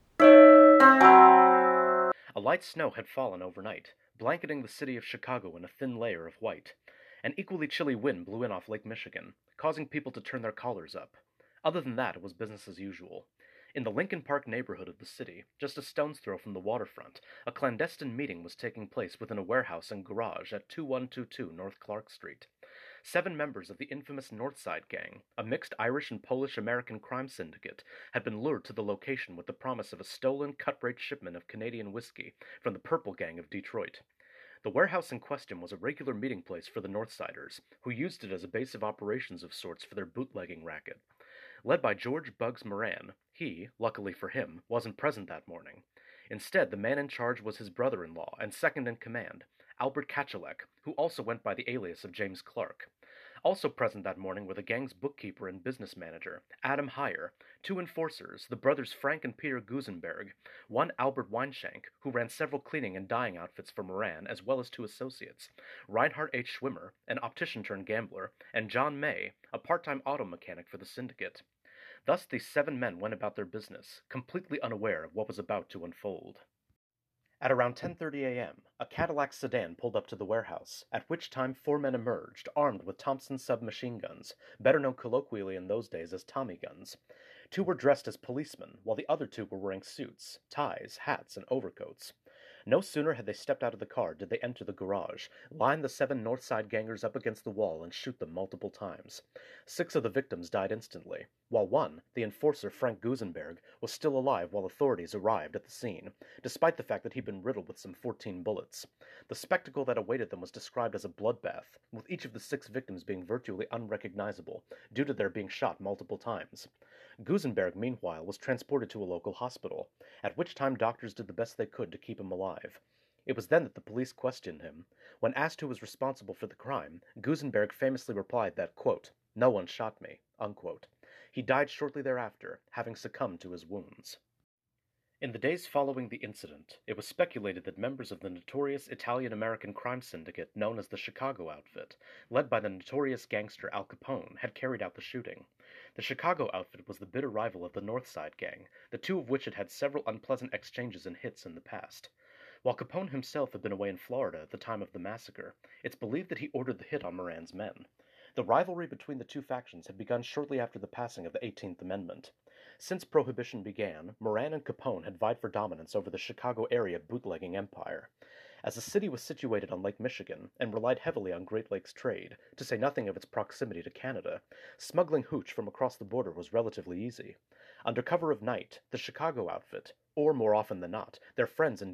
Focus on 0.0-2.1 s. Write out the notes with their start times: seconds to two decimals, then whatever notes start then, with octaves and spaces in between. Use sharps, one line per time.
0.20 D#4 C#5 D#5 E5
0.80 C4
1.01 F#3 G#5 B5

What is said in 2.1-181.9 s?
A light snow had fallen overnight, blanketing the city of Chicago in a thin layer of white. An equally chilly wind blew in off Lake Michigan, causing people to turn their collars up. Other than that, it was business as usual. In the Lincoln Park neighborhood of the city, just a stone's throw from the waterfront, a clandestine meeting was taking place within a warehouse and garage at 2122 North Clark Street. Seven members of the infamous Northside Gang, a mixed Irish and Polish American crime syndicate, had been lured to the location with the promise of a stolen cut rate shipment of Canadian whiskey from the Purple Gang of Detroit. The warehouse in question was a regular meeting place for the Northsiders, who used it as a base of operations of sorts for their bootlegging racket. Led by George Bugs Moran, he, luckily for him, wasn't present that morning. Instead, the man in charge was his brother in law and second in command, Albert Kachellek, who also went by the alias of James Clark. Also present that morning were the gang's bookkeeper and business manager, Adam Heyer, two enforcers, the brothers Frank and Peter Gusenberg, one Albert Weinshank, who ran several cleaning and dyeing outfits for Moran, as well as two associates, Reinhard H. Schwimmer, an optician turned gambler, and John May, a part time auto mechanic for the syndicate. Thus these seven men went about their business, completely unaware of what was about to unfold. At around 10:30 a.m., a Cadillac sedan pulled up to the warehouse, at which time four men emerged, armed with Thompson submachine guns, better known colloquially in those days as Tommy guns. Two were dressed as policemen, while the other two were wearing suits, ties, hats, and overcoats. No sooner had they stepped out of the car did they enter the garage, line the seven North Side gangers up against the wall, and shoot them multiple times. Six of the victims died instantly, while one, the enforcer Frank Gusenberg, was still alive while authorities arrived at the scene, despite the fact that he'd been riddled with some fourteen bullets. The spectacle that awaited them was described as a bloodbath, with each of the six victims being virtually unrecognizable, due to their being shot multiple times. Gusenberg, meanwhile, was transported to a local hospital, at which time doctors did the best they could to keep him alive. It was then that the police questioned him. When asked who was responsible for the crime, Gusenberg famously replied that, quote, No one shot me. Unquote. He died shortly thereafter, having succumbed to his wounds. In the days following the incident, it was speculated that members of the notorious Italian American crime syndicate known as the Chicago Outfit, led by the notorious gangster Al Capone, had carried out the shooting. The Chicago Outfit was the bitter rival of the North Side Gang, the two of which had had several unpleasant exchanges and hits in the past. While Capone himself had been away in Florida at the time of the massacre, it's believed that he ordered the hit on Moran's men. The rivalry between the two factions had begun shortly after the passing of the 18th Amendment. Since Prohibition began, Moran and Capone had vied for dominance over the Chicago area bootlegging empire. As the city was situated on Lake Michigan and relied heavily on Great Lakes trade, to say nothing of its proximity to Canada, smuggling hooch from across the border was relatively easy. Under cover of night, the Chicago outfit, or more often than not, their friends in